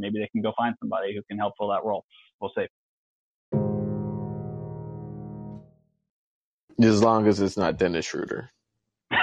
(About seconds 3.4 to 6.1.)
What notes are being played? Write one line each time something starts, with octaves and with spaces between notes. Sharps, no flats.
D#1 G#2 G4 C5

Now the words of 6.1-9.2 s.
As long as it's not Dennis Schroeder.